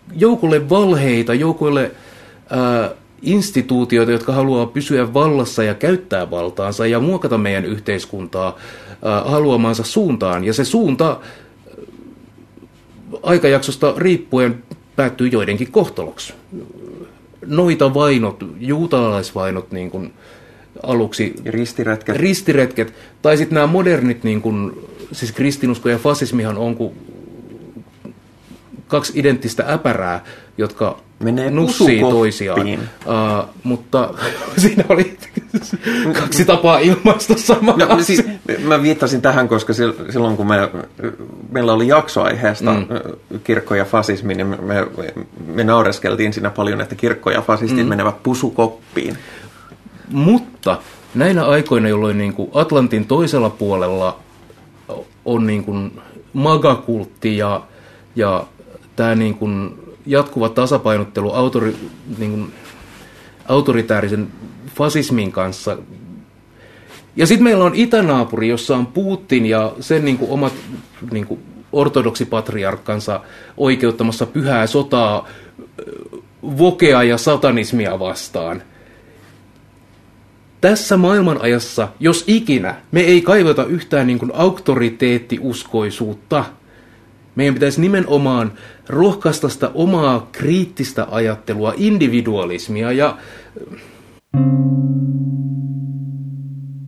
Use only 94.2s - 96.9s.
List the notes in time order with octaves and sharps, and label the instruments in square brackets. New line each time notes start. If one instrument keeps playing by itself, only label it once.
[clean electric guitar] C#3 C4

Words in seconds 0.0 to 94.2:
joukolle valheita, joukolle ää, instituutioita, jotka haluaa pysyä vallassa ja käyttää valtaansa ja muokata meidän yhteiskuntaa ää, haluamansa suuntaan. Ja se suunta aikajaksosta riippuen päättyy joidenkin kohtaloksi. Noita vainot, juutalaisvainot niin kuin aluksi, Ristiretket. ristiretket, tai sitten nämä modernit, niin kuin, siis kristinusko ja fasismihan on kuin kaksi identtistä äpärää, jotka Menee nussii pusukoppiin. toisiaan. Uh, mutta siinä oli kaksi tapaa ilmaista samaa No, siis, mä viittasin tähän, koska sil- silloin kun me, meillä oli jaksoaiheesta mm. kirkko ja fasismi, niin me, me, me naureskeltiin siinä paljon, että kirkko ja fasistit mm. menevät pusukoppiin. Mutta näinä aikoina, jolloin niin kuin Atlantin toisella puolella on niin kuin magakultti ja, ja tämä niin kuin jatkuva tasapainottelu autori, niin kuin autoritäärisen fasismin kanssa. Ja sitten meillä on itänaapuri, jossa on Putin ja sen niin kuin omat niin kuin ortodoksipatriarkkansa oikeuttamassa pyhää sotaa vokea ja satanismia vastaan– tässä maailmanajassa, jos ikinä, me ei kaivata yhtään niin kuin auktoriteettiuskoisuutta. Meidän pitäisi nimenomaan rohkaista sitä omaa kriittistä ajattelua, individualismia ja